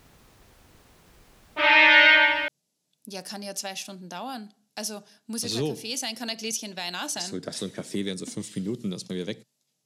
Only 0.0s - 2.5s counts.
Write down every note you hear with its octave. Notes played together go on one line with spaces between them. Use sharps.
D4 D#4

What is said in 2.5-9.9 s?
Ja, kann ja zwei Stunden dauern. Also muss ja so. kein Kaffee sein, kann ein Gläschen Wein auch sein. So, dachte, so ein Kaffee wären so fünf Minuten, dass man wieder weg.